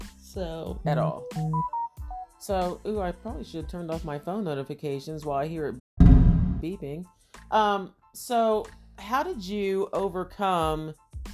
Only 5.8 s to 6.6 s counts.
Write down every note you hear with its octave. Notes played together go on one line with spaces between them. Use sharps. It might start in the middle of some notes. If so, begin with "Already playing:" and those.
D3
C4
D3